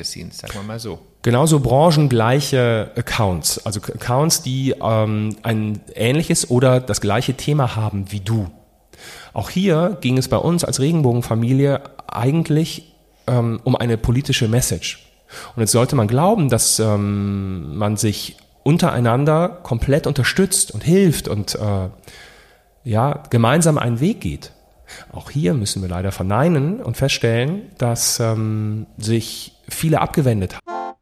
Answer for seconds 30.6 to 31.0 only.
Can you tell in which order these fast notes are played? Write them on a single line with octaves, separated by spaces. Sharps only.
F4 A3 C4